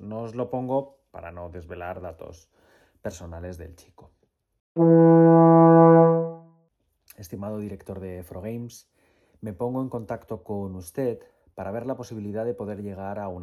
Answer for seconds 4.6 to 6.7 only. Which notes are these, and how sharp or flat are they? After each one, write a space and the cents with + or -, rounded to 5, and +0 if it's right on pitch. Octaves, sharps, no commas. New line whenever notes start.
E3 +5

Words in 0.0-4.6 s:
No os lo pongo para no desvelar datos personales del chico.